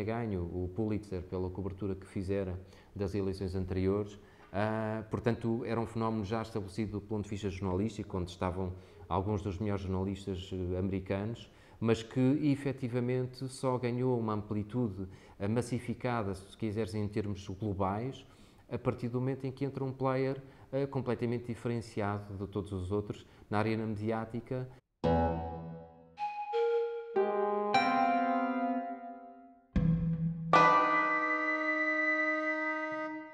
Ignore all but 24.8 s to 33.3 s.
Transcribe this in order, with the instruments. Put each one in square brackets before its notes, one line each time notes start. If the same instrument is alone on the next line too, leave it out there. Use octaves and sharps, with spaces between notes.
[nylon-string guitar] E2
[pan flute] G#5
A#4
[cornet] G#3 [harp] G4
[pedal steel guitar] B3 C4 C5 [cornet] F5 [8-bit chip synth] G5
[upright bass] E3
[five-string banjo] D4 B4 [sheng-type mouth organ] D#4 [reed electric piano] D6 [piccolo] B6